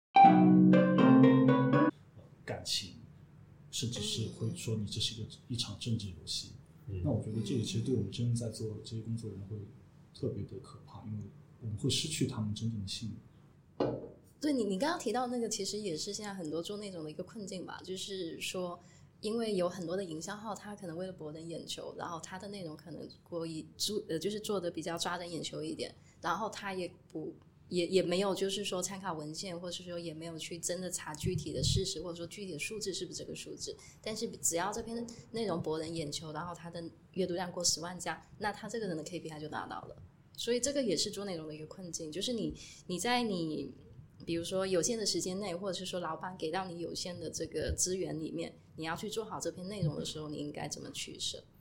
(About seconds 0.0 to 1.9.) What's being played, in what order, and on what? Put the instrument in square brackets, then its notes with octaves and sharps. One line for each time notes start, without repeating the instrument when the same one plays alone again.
[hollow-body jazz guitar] G5
C#2 B2 F#3 B3 D#4 E5 F#5
C5 D5
C#2 C3 F3 A3 C4 A#4 C5
A#4 C5
B4 C#5
D#3 B3 D4 B4 C#5